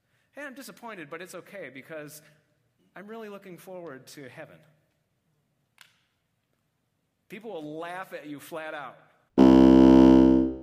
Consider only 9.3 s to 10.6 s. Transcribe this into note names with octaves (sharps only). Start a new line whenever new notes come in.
C2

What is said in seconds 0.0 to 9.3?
Hey, I'm disappointed, but it's okay because I'm really looking forward to heaven. People will laugh at you flat out